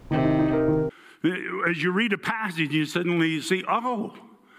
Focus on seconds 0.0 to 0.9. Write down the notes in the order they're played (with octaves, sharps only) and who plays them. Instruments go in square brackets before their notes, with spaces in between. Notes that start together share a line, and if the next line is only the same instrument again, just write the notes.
[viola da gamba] C3 [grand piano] D#3
[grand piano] D#4
D#4
A#4
D#3